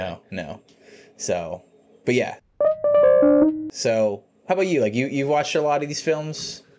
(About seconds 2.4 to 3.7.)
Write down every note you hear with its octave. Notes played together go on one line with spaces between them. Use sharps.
D5
D#5
D5
D5
C5
D4
D#4